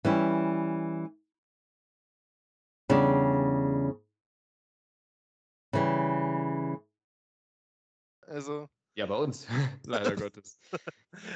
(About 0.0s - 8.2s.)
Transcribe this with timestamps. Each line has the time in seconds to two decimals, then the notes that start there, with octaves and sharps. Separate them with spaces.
0.05 E3 G3 C#4 E4
2.89 E2 C#3 G3 D4
5.73 C#3 E3 G3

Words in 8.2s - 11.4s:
Also. Ja, bei uns, leider Gottes.